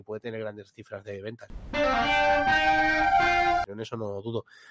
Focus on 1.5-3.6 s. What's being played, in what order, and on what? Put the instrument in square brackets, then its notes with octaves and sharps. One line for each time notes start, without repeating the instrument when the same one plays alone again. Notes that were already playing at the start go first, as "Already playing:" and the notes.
[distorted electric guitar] D4 [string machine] G5
[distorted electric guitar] C4
A#3
D4
D#4
[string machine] F5
[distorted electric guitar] F4 [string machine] F5